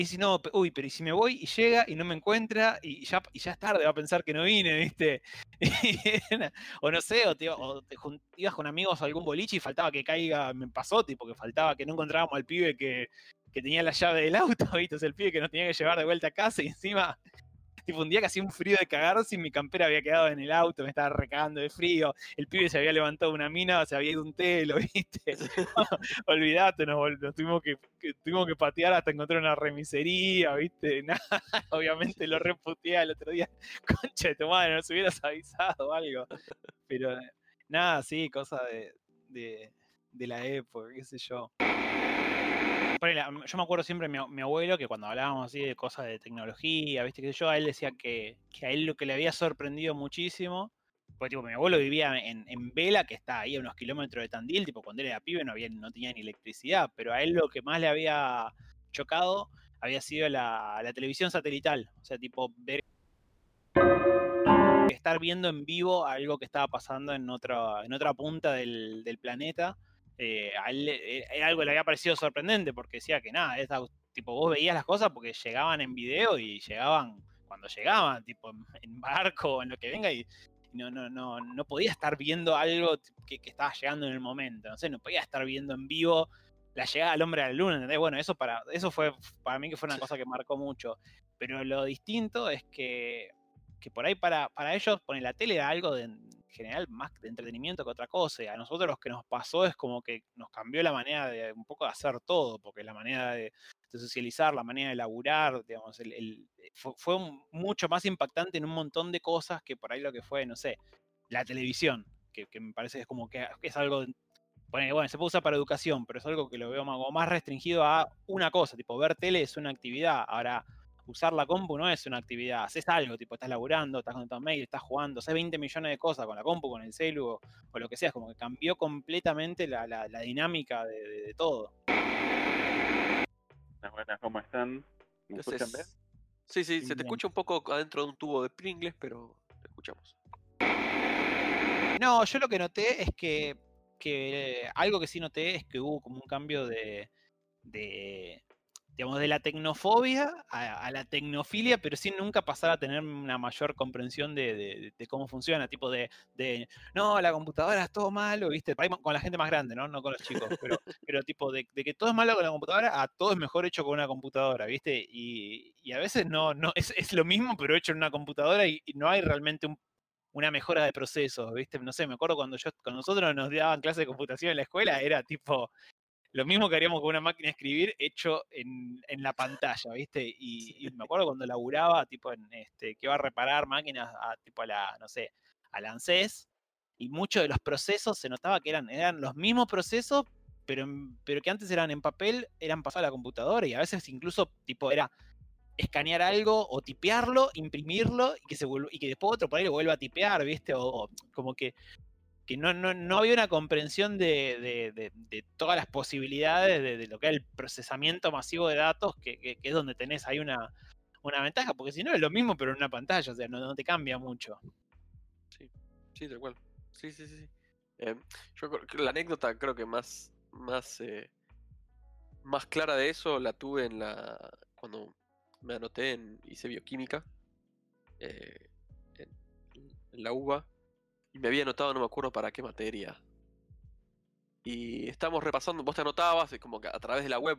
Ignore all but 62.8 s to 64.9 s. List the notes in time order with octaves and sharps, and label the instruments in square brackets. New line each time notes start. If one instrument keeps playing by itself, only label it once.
[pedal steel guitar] F4 D#6 [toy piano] C#5 F5
[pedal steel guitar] G3 G#3 C#4 [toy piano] D5 A5 C6